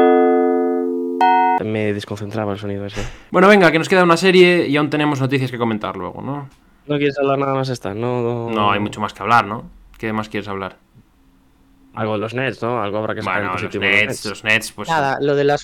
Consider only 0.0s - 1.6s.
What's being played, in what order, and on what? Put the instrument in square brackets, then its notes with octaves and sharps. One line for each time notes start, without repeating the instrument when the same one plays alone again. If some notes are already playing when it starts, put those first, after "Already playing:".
Already playing: [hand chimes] C4 F4 A4 D#5 F#5
F#5 A#5